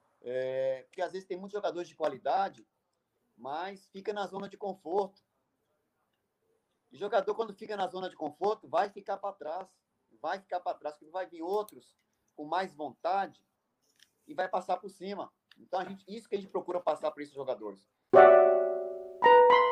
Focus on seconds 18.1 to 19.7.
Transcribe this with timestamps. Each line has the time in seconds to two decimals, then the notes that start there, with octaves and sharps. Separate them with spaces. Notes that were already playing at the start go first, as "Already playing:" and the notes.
18.14 F#4 G4 C#5 D5 E5 F#5
19.22 B4 A#5 B5
19.50 B5 C6